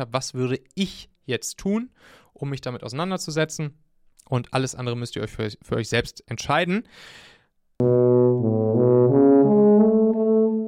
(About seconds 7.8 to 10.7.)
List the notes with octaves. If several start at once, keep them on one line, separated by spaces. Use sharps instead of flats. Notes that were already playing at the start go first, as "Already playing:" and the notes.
Already playing: B2
A2
B2
C#3
G#3
A3
A3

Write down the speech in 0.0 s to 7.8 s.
habe, was würde ich jetzt tun, um mich damit auseinanderzusetzen? Und alles andere müsst ihr euch für, für euch selbst entscheiden.